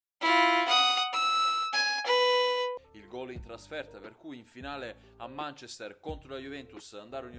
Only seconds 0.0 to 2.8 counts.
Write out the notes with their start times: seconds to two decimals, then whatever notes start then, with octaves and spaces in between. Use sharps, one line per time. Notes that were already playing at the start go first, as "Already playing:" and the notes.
0.21 E4 F4
0.68 F#5 D#6
1.13 E6
1.73 G#5
2.06 B4